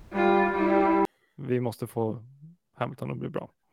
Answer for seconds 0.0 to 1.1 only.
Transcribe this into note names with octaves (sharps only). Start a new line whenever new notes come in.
G3 F4
G3 E4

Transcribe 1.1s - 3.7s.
vi måste få Hamilton att bli bra.